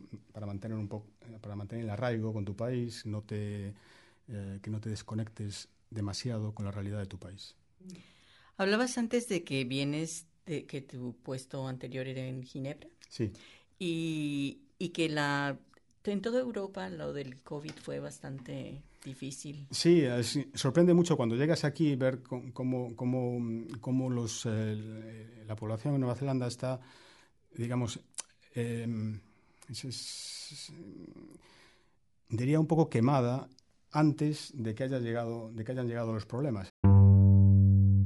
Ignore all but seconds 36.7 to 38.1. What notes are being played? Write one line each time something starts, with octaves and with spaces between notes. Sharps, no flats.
G2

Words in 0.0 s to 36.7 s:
para mantener un poco, para mantener el arraigo con tu país, no te, eh, que no te desconectes demasiado con la realidad de tu país. Hablabas antes de que vienes, de que tu puesto anterior era en Ginebra. Sí. Y, y que la en toda Europa lo del COVID fue bastante difícil. Sí, sorprende mucho cuando llegas aquí ver cómo, cómo, cómo los, eh, la población en Nueva Zelanda está, digamos, Em, diría un poco quemada antes de que haya llegado de que hayan llegado los problemas.